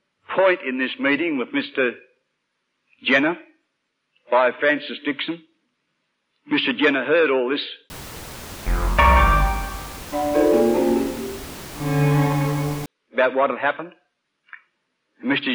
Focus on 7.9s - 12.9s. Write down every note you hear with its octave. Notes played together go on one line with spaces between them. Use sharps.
F1
C2 D5 A#5 C#6
G1 G5 D6
D4 D5 F#5 B5
D#4 F4 A4 A#4 C5 D5
A#3 C4 F4 G#4
A#3 C#4 F4 F#4 C5 A5
G4
D3 C#4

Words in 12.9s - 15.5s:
about what had happened. And Mr.